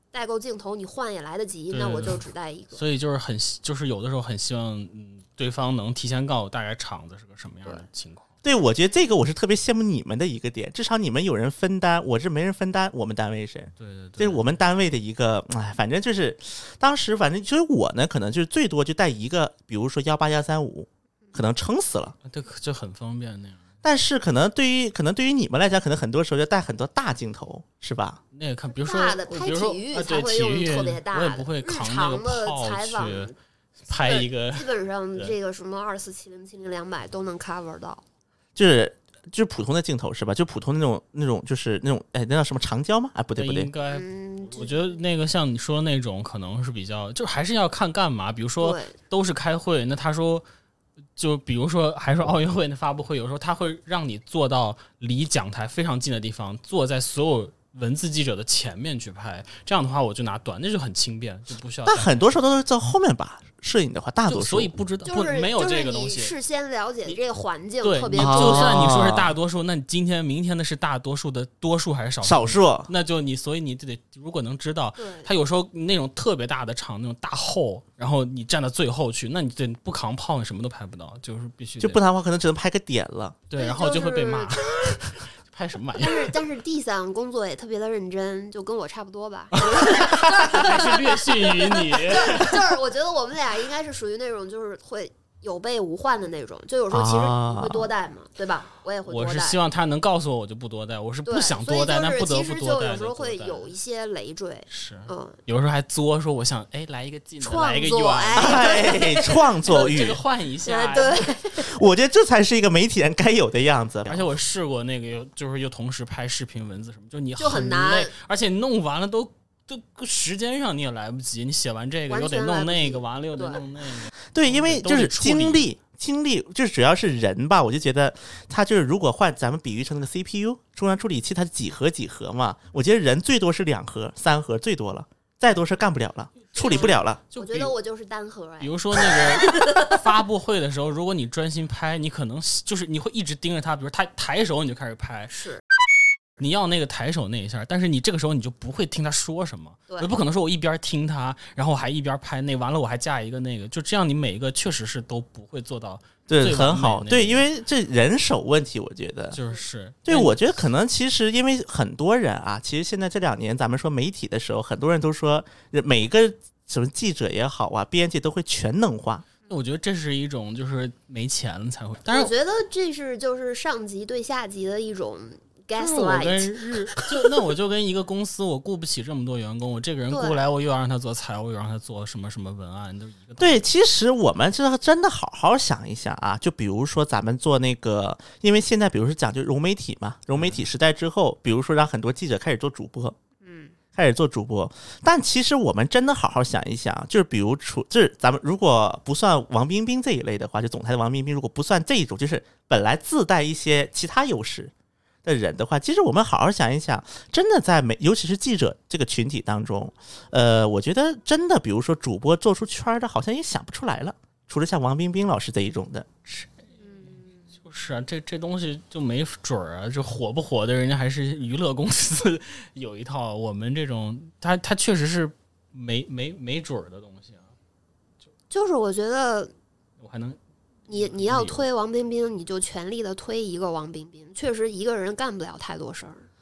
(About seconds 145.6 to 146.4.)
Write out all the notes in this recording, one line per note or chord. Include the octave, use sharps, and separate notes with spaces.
G6
B5
C#7